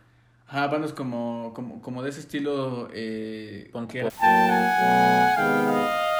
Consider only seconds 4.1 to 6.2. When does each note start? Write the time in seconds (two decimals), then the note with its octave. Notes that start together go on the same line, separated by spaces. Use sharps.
4.19 A2 F#3 A#3 G5 A5
4.48 F#5 G#5
4.78 B2 F#3 A3
5.36 C3 D#3 G#3 B3 F5 G5
5.64 D#5 F5